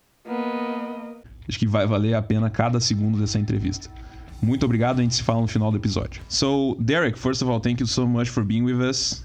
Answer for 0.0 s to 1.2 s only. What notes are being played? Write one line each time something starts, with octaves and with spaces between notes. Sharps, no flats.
A#3 B3 D#5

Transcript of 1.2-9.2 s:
Acho que vai valer a pena cada segundo dessa entrevista. Muito obrigado, a gente se fala no final do episódio. So, Derek, first of all, thank you so much for being with us.